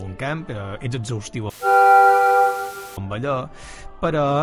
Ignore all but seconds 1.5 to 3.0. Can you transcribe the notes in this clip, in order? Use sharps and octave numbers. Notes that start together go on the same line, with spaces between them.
G4 B4 G5 F6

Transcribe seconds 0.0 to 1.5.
un camp, eh, ets exhaustiu